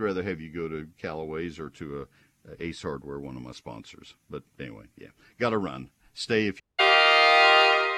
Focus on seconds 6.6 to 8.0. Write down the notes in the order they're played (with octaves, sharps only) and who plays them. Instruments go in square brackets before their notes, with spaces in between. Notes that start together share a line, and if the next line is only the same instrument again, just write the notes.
[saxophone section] F4 G4 A#4 D#5 F5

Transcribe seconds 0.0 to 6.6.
rather have you go to Calloway's or to a, a Ace Hardware, one of my sponsors. But anyway, yeah, got to run. Stay if